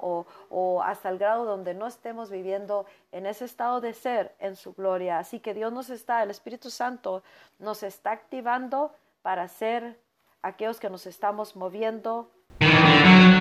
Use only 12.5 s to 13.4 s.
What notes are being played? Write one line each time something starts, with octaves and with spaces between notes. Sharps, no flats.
D#3 E3
D3
F#3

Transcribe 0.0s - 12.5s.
o, o hasta el grado donde no estemos viviendo en ese estado de ser en su gloria. Así que Dios nos está, el Espíritu Santo nos está activando para ser aquellos que nos estamos moviendo